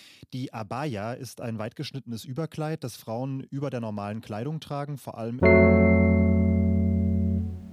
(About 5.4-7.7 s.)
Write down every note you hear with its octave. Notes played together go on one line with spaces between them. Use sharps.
F2 F#3 A3 C7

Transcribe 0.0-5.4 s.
Die Abaya ist ein weitgeschnittenes Überkleid, das Frauen über der normalen Kleidung tragen, vor allem